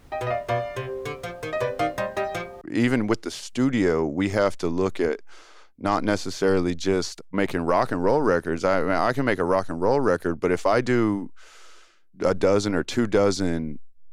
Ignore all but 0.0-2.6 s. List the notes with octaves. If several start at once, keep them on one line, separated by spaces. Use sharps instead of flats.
D#5 G5
B2
D#5
D5 F5
B2 D5 F5
C3
D3
F3
D#3
D#5
C3 B4 D5
D#3 D5 F5
G3 C5 D#5
G3 D#5 G5
F3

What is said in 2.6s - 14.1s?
Even with the studio, we have to look at not necessarily just making rock and roll records. I, mean, I can make a rock and roll record, but if I do a dozen or two dozen